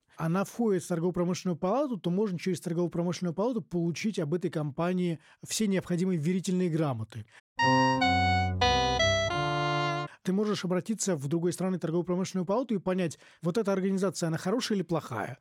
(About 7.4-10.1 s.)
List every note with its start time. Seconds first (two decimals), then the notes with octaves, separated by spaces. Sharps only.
7.59 C3 C4 A#5
8.01 F#2 F#5
8.62 C2 C3 B3
8.99 G2 E5
9.30 D3 F4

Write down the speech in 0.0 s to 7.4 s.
она входит в торгово-промышленную палату, то можно через торгово-промышленную палату получить об этой компании все необходимые верительные грамоты.